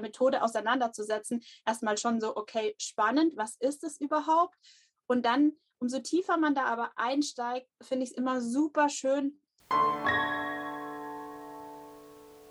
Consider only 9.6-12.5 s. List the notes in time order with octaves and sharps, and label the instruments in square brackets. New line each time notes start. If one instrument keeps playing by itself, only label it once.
[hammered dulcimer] D3 A3 B4 [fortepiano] C6
[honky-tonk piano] C#6 G#6 A#6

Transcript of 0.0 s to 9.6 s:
Methode auseinanderzusetzen, erstmal schon so, okay, spannend, was ist es überhaupt? Und dann, umso tiefer man da aber einsteigt, finde ich es immer super schön